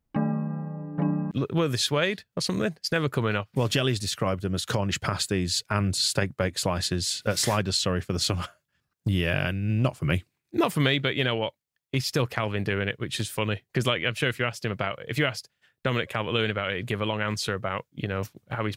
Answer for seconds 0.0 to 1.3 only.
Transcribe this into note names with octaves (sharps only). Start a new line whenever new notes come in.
D#3 F#3 A3 D4
D#3 F#3 A3 D4